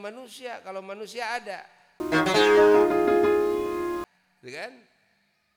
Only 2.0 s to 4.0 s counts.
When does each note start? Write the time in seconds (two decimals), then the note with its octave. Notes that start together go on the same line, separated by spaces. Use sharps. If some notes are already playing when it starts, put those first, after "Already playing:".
Already playing: D#4 F4 F#4
2.12 D#2 D#3
2.26 F#3
2.34 G#2 G#3
2.57 D#4
2.74 F4
2.90 F4 G#4
3.07 F4 G#4
3.23 F4 G#4